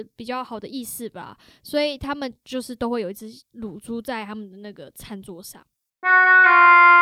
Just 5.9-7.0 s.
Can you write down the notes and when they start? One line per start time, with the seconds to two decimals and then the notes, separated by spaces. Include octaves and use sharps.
6.05 F#4
6.25 F#4
6.45 F4